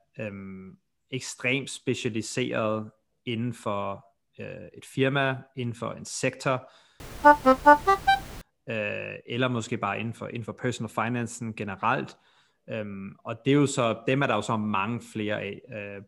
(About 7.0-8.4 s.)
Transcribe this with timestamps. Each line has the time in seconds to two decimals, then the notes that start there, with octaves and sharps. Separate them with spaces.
7.25 D4
7.45 C4
7.66 D4
7.87 G4
8.08 G5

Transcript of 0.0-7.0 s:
øhm, ekstremt specialiseret inden for øh, et firma, inden for en sektor,